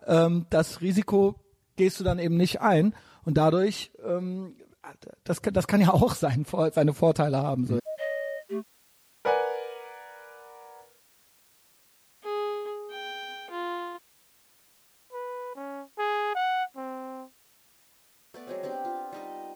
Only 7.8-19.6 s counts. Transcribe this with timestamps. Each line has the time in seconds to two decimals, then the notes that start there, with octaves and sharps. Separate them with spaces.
7.86 D#5
7.99 C#5 D#5
8.50 A3 G4
9.25 A#4 B4 D5 F#5 G#5
12.23 G#4
12.91 G5
13.50 F4
15.13 B4
15.55 C#4
15.98 G#4
16.35 F#5
16.76 C4
18.34 A3 B3 D5
18.47 F#3 G#3 C4
18.63 B3 C4 D4 G4
18.85 F4
19.13 G3 D#4 D#5